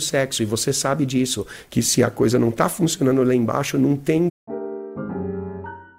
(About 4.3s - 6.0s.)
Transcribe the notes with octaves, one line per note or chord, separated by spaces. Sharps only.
A3 D4 G4 A#4
G#1 G#3 C5 D6 F6
F1 F#2 G4 G#4
A#5 F#6